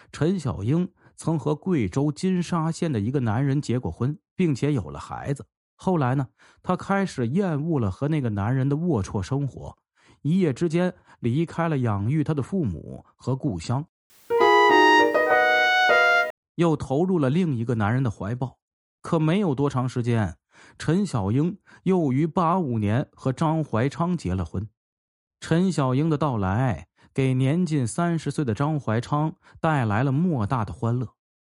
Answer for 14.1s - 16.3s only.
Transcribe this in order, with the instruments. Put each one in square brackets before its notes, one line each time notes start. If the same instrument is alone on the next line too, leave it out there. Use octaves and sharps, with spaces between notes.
[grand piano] A#4
[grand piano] F4 G#4 [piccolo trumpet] B5
[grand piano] D#4 F#4 [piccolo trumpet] A#5
[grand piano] A#4 D5
B4 D#5
[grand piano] B4 D#5 [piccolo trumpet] F#5
[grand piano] B4 D#5 [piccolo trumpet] F5